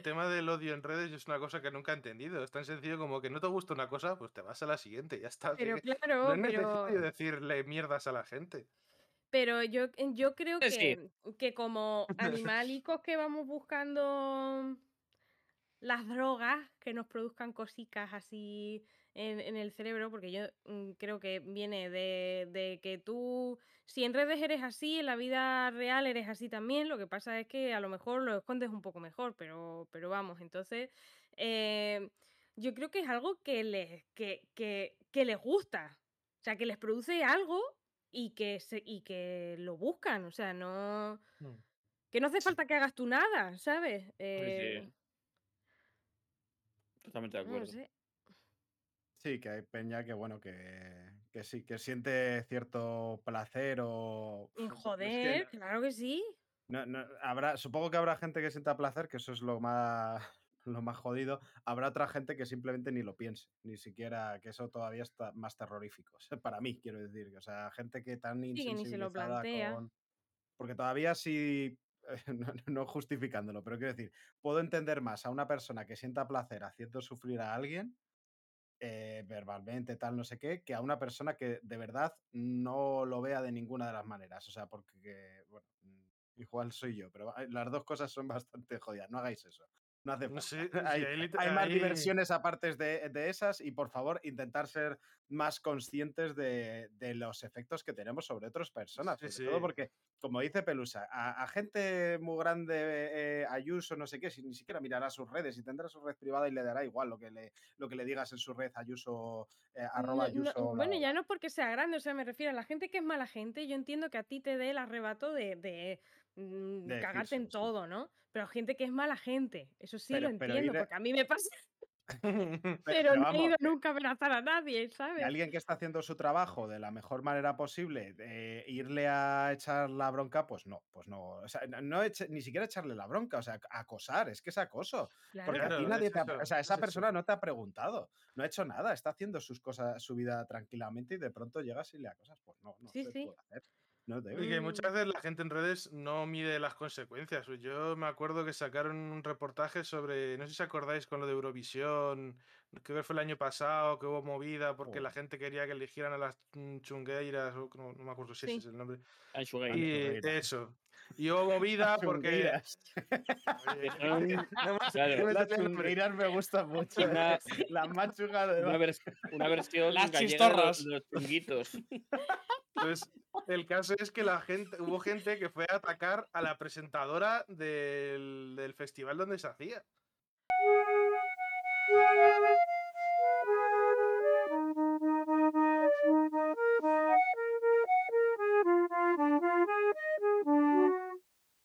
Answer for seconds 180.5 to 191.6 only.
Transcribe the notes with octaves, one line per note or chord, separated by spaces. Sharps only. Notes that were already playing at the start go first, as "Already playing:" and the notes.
Already playing: F#5
G#4
F#5
F#5
F#5
F#5
G#4
F5
F5
F5
F5
B4
G#4
B4
G#4
D5
D#4
D#4
D#4
D#4
D#4
D5
D#4
D#4
A#4
D#4
F#5
A#4
A#4
F#5
A#4
G#4
F4
F4
D4
F4
G#4
D#5
G#4
D4
F#4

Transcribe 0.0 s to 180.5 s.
tema del odio en redes es una cosa que nunca he entendido. Es tan sencillo como que no te gusta una cosa, pues te vas a la siguiente, ya está. Pero que claro, no es necesario pero, decirle mierdas a la gente. pero yo, yo creo que- que, que como animalicos que vamos buscando las drogas que nos produzcan cositas así en, en el cerebro, porque yo mm, creo que viene de, de que tú, si en redes eres así, en la vida real eres así también, lo que pasa es que a lo mejor lo escondes un poco mejor, pero, pero vamos, entonces eh, yo creo que es algo que les, que, que, que les gusta, o sea, que les produce algo y que, se, y que lo buscan, o sea, no... Mm. Que no hace falta que hagas tú nada, ¿sabes? Eh, sí. Totalmente de no acuerdo. sé. Sí, que hay peña que, bueno, que, que sí, que siente cierto placer o... Y Es que Joder, claro que sí. no- no- habrá, supongo que habrá gente que sienta placer, que eso es lo más, lo más jodido. Habrá otra gente que simplemente ni lo piense, ni siquiera, que eso todavía está más terrorífico. o sea, Para mí, quiero decir. O sea, gente que tan Sí, que ni se lo insensibilizada plantea. con... Porque todavía sí, no, no justificándolo, pero quiero decir, puedo entender más a una persona que sienta placer haciendo sufrir a alguien eh, verbalmente, tal, no sé qué, que a una persona que de verdad no lo vea de ninguna de las maneras. O sea, porque, bueno, mm, igual soy yo, pero las dos cosas son bastante jodidas. No hagáis eso. No hace falta. sí, hay, más diversiones aparte de, de esas y por favor intentar ser más conscientes de, de los efectos que tenemos sobre otras personas. Sí, sobre todo porque, como dice Pelusa, a, a gente muy grande, eh, Ayuso, no sé qué, si ni siquiera mirará sus redes y tendrá su red privada y le dará igual lo que le, lo que le digas en su red Ayuso, eh, arroba No- no- Ayuso. bueno, ya no es porque sea grande, o sea, me refiero a la gente que es mala gente. Yo entiendo que a ti te dé el arrebato de, de, mm, De cagarte en sí. todo, ¿no? Pero gente que es mala gente, eso sí Pero- lo pero entiendo, porque a mí me pasa, Pe- pero pero no he vamos, ido que- nunca a amenazar a nadie, ¿sabes? alguien que está haciendo su trabajo de la mejor manera posible, de irle a echar la bronca, pues no, pues no. O sea, no- eche- ni siquiera echarle la bronca, o sea, acosar, es que es acoso. Claro. Porque a ti Claro, nadie es te ha- eso, o sea, es esa eso. persona no te ha preguntado, no ha hecho nada, está haciendo sus cosas, su vida tranquilamente y de pronto llegas y le acosas. Pues no, no Sí, se sí. puede hacer. No te Y que muchas veces la gente en redes no mide las consecuencias. Yo me acuerdo que sacaron un reportaje sobre, no sé si acordáis con lo de Eurovisión, creo que fue el año pasado, que hubo movida porque la Joder. gente quería que eligieran a las mm, chungueiras, o no, no me acuerdo si ese Sí. es el nombre. Y chungueiras. eso. Y hubo movida porque... Claro. Las chungueiras me gustan mucho. Una- La más chunga de Una, vers- una versión Las chistorras. de los chunguitos. Pues el caso es que la gente, hubo gente que fue a atacar a la presentadora del, del festival donde se hacía.